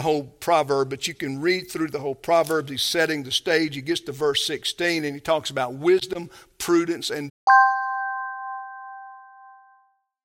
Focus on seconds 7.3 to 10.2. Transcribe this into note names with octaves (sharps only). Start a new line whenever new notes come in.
G5 C6 G6